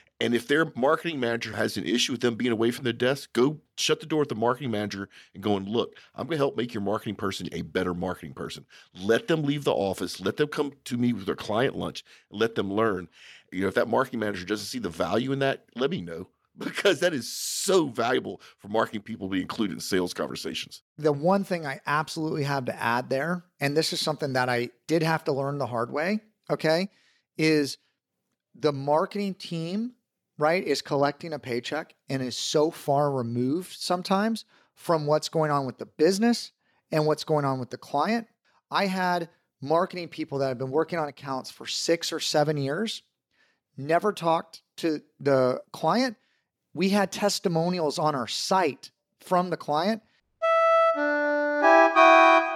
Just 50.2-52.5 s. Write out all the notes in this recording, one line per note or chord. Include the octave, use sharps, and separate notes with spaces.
E5
D4
E4 G4 G#5
E4 F#4 G5 D#6